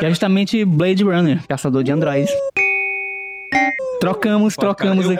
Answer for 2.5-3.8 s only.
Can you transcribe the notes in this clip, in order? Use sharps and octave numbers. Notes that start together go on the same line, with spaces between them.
G4 C#7 D#7
C#4 D4 G5 A#6 C7